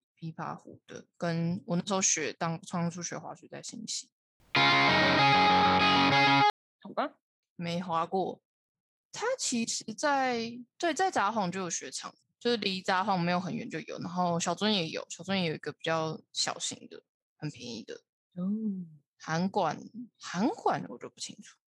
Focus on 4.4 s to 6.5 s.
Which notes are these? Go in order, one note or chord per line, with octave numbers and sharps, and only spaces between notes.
C#3 F4
C#3
F#2 D#4
C#3
C#3 G#4
F#2
F#2
F#2
F#2 G#4
C#3
C#3 G#4
C#3